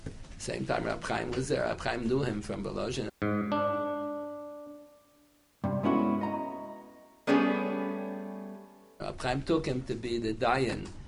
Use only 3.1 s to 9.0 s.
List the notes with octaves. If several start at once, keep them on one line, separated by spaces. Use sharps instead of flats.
G#2
D4
G2 C3
G#3 B3 C#4 E4 F#4 A4
D#5 A#5
G3 A3 B3 C#4 G4 G#4